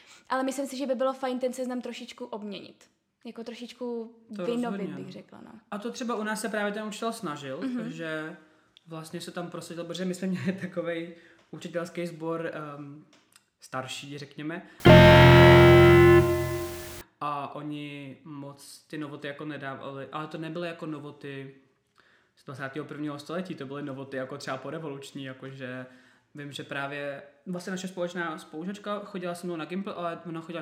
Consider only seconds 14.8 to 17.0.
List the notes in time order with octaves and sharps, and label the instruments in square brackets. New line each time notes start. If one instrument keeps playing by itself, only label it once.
[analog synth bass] F1 [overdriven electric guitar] F4 D#5